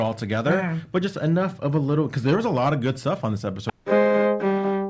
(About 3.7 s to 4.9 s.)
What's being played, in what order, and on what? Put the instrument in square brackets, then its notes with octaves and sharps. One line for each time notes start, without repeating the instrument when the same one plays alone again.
[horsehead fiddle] G#3 C5
G3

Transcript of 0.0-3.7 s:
altogether, but just enough of a little. Because there was a lot of good stuff on this episode.